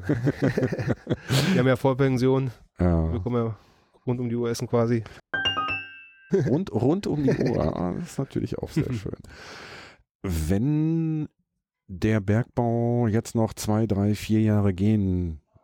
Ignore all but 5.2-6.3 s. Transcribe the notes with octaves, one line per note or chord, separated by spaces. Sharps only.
G6
F7
D#6
E7